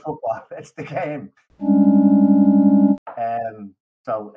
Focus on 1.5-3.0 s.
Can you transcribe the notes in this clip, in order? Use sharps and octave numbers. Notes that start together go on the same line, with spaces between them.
G3 G#3 C#4 D4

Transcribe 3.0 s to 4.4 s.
Um, so